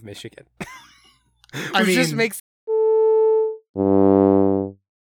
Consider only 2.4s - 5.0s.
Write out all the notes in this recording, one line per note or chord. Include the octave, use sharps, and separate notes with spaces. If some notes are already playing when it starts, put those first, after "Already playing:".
A4
G2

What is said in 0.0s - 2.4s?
Michigan. I Which just makes